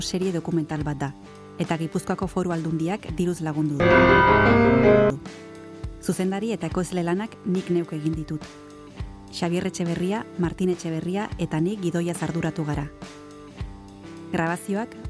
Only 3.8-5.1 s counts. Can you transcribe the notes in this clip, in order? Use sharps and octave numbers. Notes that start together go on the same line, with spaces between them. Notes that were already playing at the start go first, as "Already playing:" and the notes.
Already playing: G#1 F3
C2
G3
G#2
A#3
C3
G#3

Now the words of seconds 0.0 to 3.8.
serie dokumental bat da, eta Gipuzkoako foru aldundiak diruz lagundu